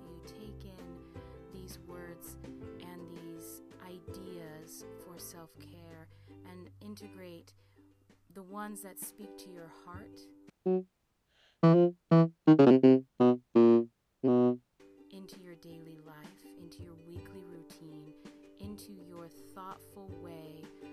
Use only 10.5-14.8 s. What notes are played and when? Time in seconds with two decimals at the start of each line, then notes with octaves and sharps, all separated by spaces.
10.66 F#3
11.63 E3
11.74 F3
12.11 E3
12.47 D#3
12.59 C#3
12.66 B2
12.71 C3
12.83 C3
13.20 B2
13.55 A#2
14.24 C3
14.27 B2